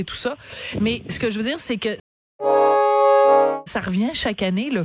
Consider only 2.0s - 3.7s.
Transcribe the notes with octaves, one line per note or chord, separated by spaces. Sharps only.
C#3 A#3 D#4 G#4 C#5
D#3 A#3 C#4